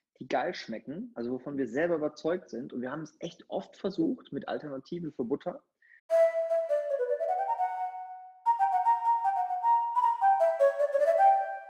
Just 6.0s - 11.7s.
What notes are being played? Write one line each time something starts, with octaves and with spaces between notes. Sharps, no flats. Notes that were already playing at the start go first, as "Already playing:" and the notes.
E5
E5
D5
C#5
B4
D5
E5
F#5
G5
A#5
F#5
A#5
G5
F#5
A#5
A#5
G5
F#5
F#5
A#5
B5
A#5
G5
E5
C#5
D5
C#5
D5
E5
G5